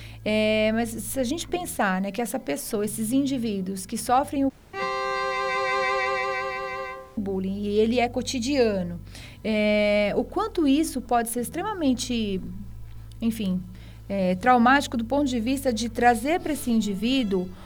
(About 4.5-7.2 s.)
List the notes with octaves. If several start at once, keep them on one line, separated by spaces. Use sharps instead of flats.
G4 C5